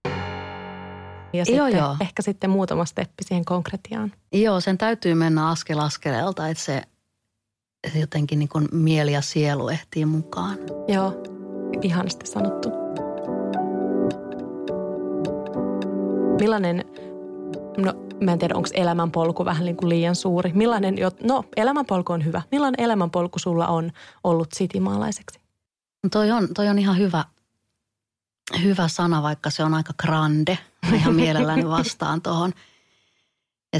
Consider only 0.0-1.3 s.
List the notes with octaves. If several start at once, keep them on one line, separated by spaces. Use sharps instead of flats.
F#1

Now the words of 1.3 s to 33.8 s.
ja joo, sitten joo. ehkä sitten muutama steppi siihen konkretiaan. Joo, sen täytyy mennä askel askeleelta, että se jotenkin niin kuin mieli ja sielu ehtii mukaan. Joo, ihanasti sanottu. Millainen, no mä en tiedä onko elämänpolku vähän niin kuin liian suuri. Millainen, no elämänpolku on hyvä. Millainen elämänpolku sulla on ollut sitimaalaiseksi? No toi on, toi on ihan hyvä, hyvä sana, vaikka se on aika grande. Mä ihan mielelläni vastaan tuohon. Ja